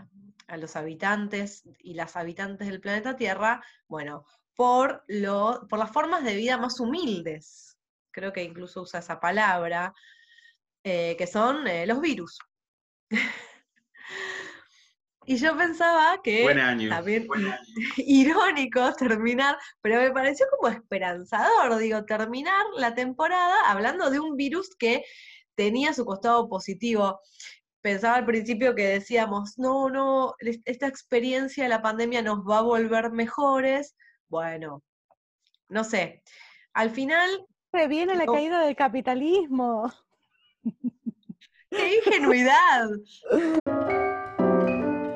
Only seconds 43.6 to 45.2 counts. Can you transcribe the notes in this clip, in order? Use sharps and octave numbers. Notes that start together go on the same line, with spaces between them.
C#4 E4 D#5
G4 F#5 C#7
F#3 C4 E4 G4 D5
B3 D#7
D4 A4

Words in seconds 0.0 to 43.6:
los habitantes y las habitantes del planeta Tierra, bueno, por, lo, por las formas de vida más humildes, creo que incluso usa esa palabra, eh, que son eh, los virus. y yo pensaba que también irónico terminar, pero me pareció como esperanzador, digo, terminar la temporada hablando de un virus que tenía su costado positivo pensaba al principio que decíamos, no, no, esta experiencia de la pandemia nos va a volver mejores. Bueno, no sé. Al final... Previene la caída del capitalismo. ¡Qué ingenuidad!